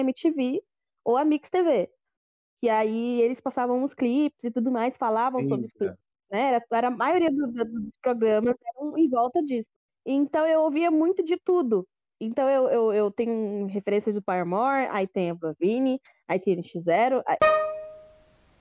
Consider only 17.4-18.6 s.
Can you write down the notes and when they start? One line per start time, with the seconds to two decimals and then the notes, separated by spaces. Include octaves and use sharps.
17.42 D#5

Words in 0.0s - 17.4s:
MTV ou a Mix TV. Que aí eles passavam os clipes e tudo mais, falavam Eita. sobre os clipes. É. Né? Era, era a maioria do, do, dos programas eram em volta disso. Então eu ouvia muito de tudo. Então eu, eu, eu tenho referências do Paramore, aí tem a Blavini, ITNX0,